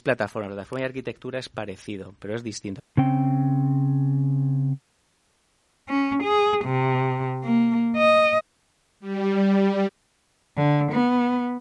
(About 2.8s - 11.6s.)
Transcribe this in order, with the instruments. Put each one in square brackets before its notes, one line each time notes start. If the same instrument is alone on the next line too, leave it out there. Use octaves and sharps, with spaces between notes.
[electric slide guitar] C#3 C4 G5
[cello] C#4
G#4
C3
A#3
D#5
[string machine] G3
[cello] D3
B3